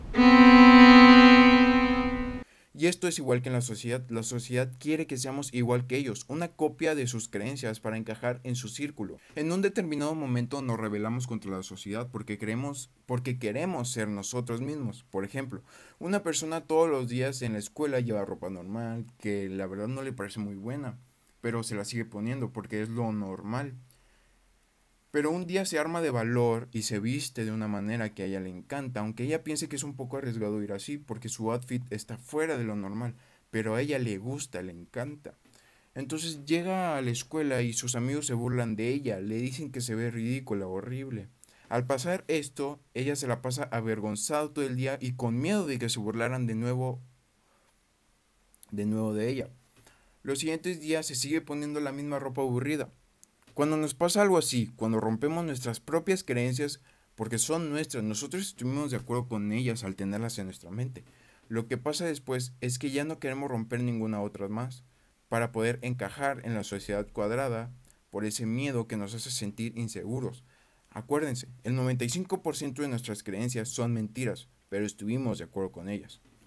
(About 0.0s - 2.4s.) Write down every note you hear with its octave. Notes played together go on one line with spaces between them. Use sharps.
B3 C4